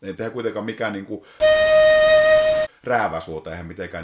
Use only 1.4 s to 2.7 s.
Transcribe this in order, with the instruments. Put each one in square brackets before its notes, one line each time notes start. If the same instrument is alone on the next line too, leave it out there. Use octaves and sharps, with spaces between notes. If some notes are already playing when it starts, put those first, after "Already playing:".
[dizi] D#5